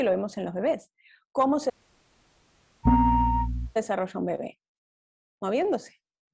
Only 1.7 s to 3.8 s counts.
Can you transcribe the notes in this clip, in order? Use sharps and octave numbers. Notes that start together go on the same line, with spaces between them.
A#1 B3 C4 A#5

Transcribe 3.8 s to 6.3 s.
desarrolla un bebé? Moviéndose.